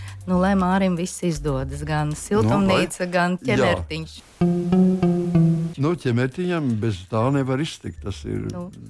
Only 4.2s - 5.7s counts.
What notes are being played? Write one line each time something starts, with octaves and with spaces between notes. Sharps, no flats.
F3
F#3
F3
E3